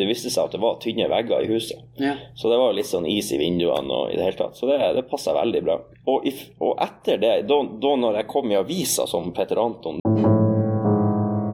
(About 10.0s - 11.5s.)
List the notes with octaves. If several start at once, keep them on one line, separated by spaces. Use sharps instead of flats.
A2
G#2
A2
G#2